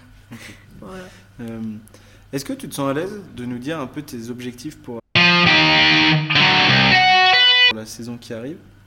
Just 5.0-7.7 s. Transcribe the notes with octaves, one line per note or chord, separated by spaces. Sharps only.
F3
D#3 G4
D3 F#3
C2
F#4 F#5
B4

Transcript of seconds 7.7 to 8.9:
la saison qui arrive